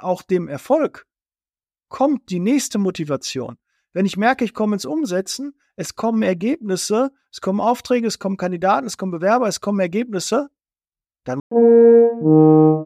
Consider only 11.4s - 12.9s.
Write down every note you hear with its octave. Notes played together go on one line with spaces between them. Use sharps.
A#3
D#3